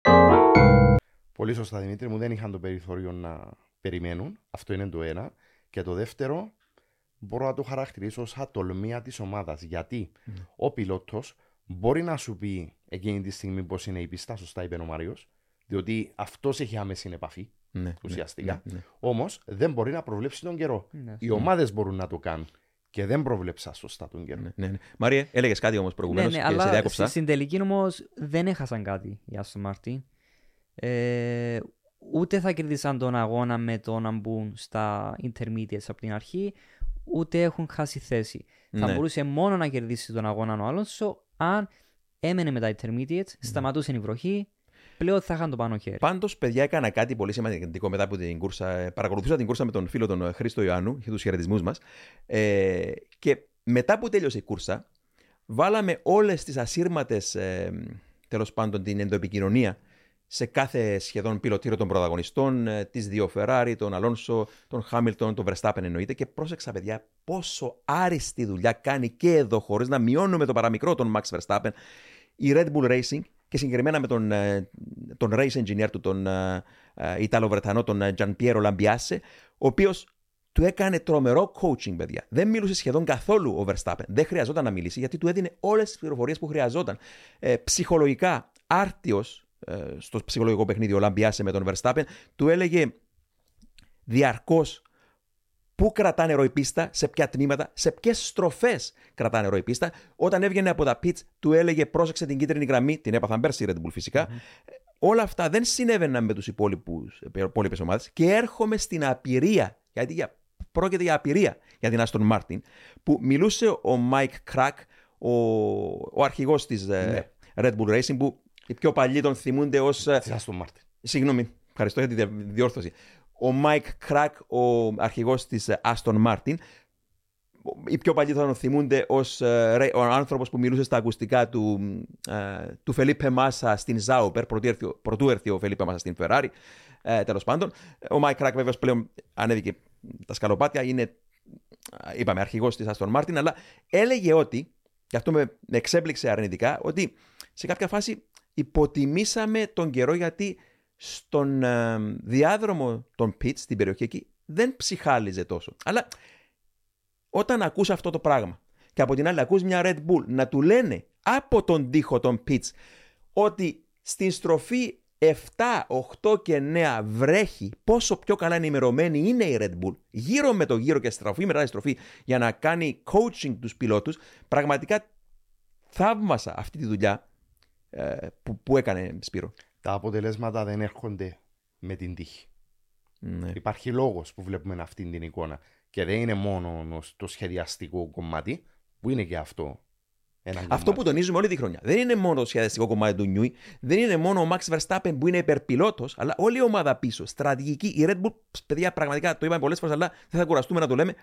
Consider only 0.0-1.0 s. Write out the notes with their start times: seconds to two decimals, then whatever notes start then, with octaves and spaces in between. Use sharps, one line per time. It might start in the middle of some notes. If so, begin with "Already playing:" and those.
0.05 F2 A#3 G#4 C5 D5 B6
0.29 E4 F#4 A4 A#4
0.55 C2 G#2 D#3 B4 F5 C#7